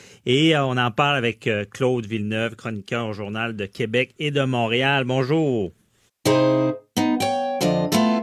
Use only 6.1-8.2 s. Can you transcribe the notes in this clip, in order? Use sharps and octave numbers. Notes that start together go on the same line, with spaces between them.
C3 D#4 E4 G#4 C5
B3 D#4
C#5 G5
F2 D3 D4 F4 D#5
A3 B3 E4 F4 A4